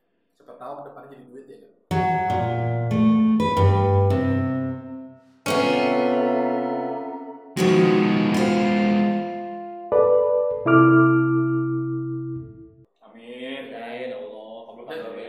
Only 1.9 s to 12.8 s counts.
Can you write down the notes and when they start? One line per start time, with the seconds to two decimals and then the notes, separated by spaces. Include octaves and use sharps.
1.91 F#3
2.30 A#2
2.91 A3
3.40 B4
3.57 G2
4.10 C3
5.46 C3 B3 C#4 F4 A4 E5 A#5
7.57 D#3 F3 G#3 B3 F#4
8.34 F4 C5
9.92 A4 B4 D5
10.65 C3 E4 A4 D6 F6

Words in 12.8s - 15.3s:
Amin. Amin, ya Allah. Kamu kan duit.